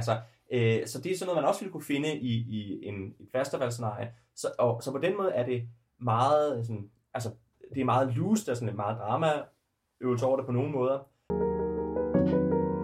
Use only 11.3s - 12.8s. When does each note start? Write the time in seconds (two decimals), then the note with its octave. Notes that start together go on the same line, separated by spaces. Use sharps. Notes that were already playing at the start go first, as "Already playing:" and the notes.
Already playing: D#2 D#3 F#3 G#4 A#4
11.41 A#4
11.59 A#4
11.78 A#4
11.96 B4
12.14 F2 D#3 F#3 C#5
12.32 B4
12.51 A#4